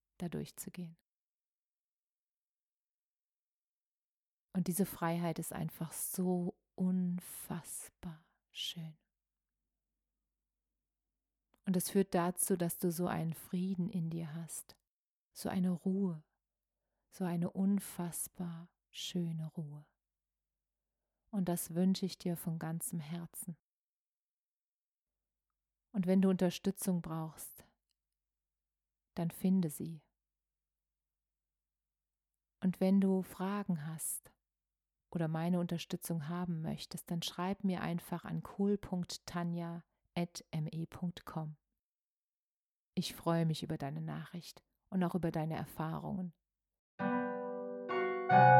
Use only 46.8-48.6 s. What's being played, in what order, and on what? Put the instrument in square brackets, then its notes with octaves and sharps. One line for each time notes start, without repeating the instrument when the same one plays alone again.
[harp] G3 B3
F#4 F5 C#6
[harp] C3 G3 G#5 [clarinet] F#5